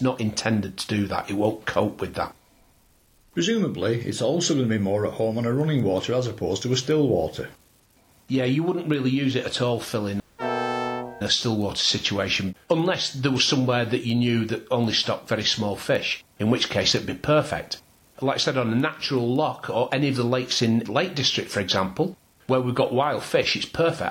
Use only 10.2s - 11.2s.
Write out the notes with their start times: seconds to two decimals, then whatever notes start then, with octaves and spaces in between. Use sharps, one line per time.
10.41 B2 A#3 A4 E5 G5